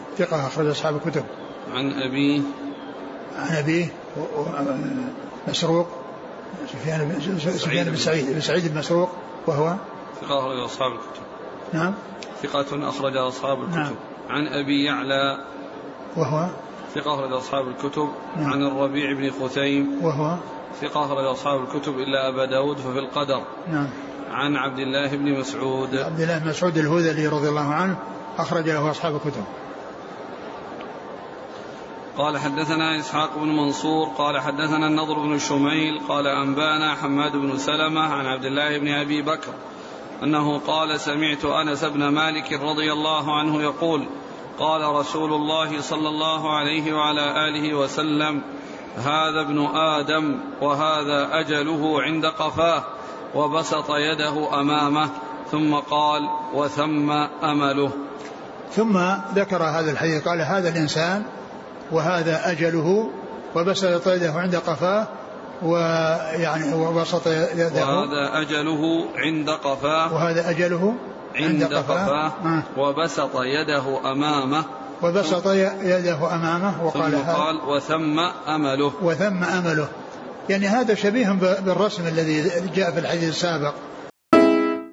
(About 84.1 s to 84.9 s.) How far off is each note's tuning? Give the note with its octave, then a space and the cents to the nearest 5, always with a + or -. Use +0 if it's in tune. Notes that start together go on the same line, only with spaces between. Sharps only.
G#3 +0 C4 +25 E4 +0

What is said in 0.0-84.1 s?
ثقة أخرج أصحاب الكتب. عن أبيه. عن أبيه. مسروق سفيان سفيان بن سعيد بن سعيد بن مسروق وهو؟ ثقة أخرج أصحاب الكتب. نعم. ثقة أخرج أصحاب الكتب. نعم. عن أبي يعلى. وهو؟ ثقة أخرج أصحاب الكتب. نعم. عن الربيع بن خثيم. وهو؟ ثقة أخرج أصحاب الكتب إلا أبا داود ففي القدر. نعم. عن عبد الله بن مسعود. عبد الله بن مسعود الهذلي رضي الله عنه أخرج له أصحاب الكتب. قال حدثنا إسحاق بن منصور قال حدثنا النضر بن شميل قال أنبانا حماد بن سلمة عن عبد الله بن أبي بكر أنه قال سمعت أنس بن مالك رضي الله عنه يقول قال رسول الله صلى الله عليه وعلى آله وسلم هذا ابن آدم وهذا أجله عند قفاه وبسط يده أمامه ثم قال وثم أمله. ثم ذكر هذا الحديث قال هذا الإنسان وهذا أجله وبسط يده عند قفاه ويعني وبسط يده. وهذا أجله عند قفاه. وهذا أجله عند قفاه. آه. وبسط يده أمامه. وبسط يده أمامه وقال ثم قال وثم أمله. وثم أمله. يعني هذا شبيه بالرسم الذي جاء في الحديث السابق